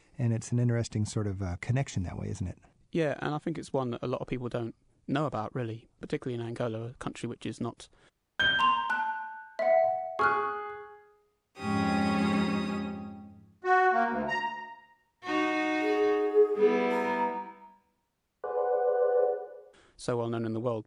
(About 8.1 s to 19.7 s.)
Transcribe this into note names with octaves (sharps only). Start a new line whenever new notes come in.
G6 G7
A#5 C6 F7
A5 F#6
E5 F#5
G#4 C#6 F6 F#6
F2 G#2 C#4 G4 D#6
F#4
A#3
D2
A#5
D#4 F#4
G#4
G3 B3 E4
A#5
G#4 B4 C5 D5 F#5